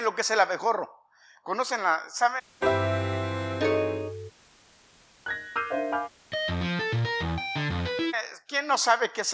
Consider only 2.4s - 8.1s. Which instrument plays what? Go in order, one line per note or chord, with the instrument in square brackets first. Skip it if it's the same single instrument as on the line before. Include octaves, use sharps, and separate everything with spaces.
[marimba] G2 B5 [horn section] E3 F3 C4 [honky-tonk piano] G4 E5
[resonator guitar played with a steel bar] D#4 G#4 C#5 [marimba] F#4 A4
[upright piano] F#6 G#6 A#6
D6 E6 F6 G6 C7 D#7
D4 A#4 C5 E5 F5
F5 G#5 B5 D6 F6 G6
[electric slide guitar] D#5
F2
F3
A4
A#2
A#4
E2
G5
D3
F2
B4
E4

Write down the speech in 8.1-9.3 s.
¿quién no sabe qué es